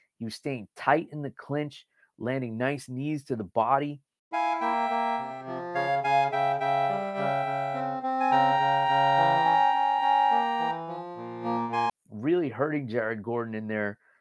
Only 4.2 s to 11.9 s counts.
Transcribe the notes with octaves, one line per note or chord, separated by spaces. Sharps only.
E4 F5 G#5
A#3 E5 G5
A#3
C3
F3
C#3 C#5 F5
C#3 F5 G#5
C#3 E5 G5
C#3 E5 G5
G3
C#3
C#3
C4
C4
G#5
C#3 G5 A#5
C#3
C#3
E3
C#4
C#4
C#4
A#3
E3
F3
A#2
A#3
A#3 G#5 C6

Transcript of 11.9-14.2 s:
really hurting Jared Gordon in there.